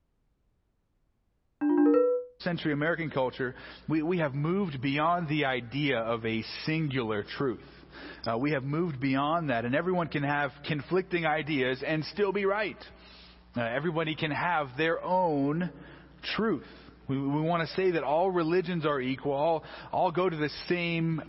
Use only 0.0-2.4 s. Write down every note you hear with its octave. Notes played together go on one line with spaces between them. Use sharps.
D4
F4
D4
A#4
B4